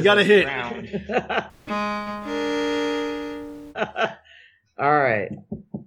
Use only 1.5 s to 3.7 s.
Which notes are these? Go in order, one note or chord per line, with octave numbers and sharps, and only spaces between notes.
G#3
D4 G#4 A#4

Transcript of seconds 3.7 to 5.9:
All right.